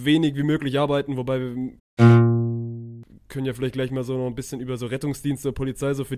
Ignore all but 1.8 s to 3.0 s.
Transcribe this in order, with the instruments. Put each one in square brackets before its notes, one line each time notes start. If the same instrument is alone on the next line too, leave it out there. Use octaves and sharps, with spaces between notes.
[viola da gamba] A#2